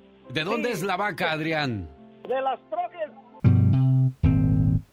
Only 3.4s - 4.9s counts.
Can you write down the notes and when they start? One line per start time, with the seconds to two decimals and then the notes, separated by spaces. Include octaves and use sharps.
3.44 G2 B2 F3 G3
3.73 C3
4.23 D#1 G#1 C4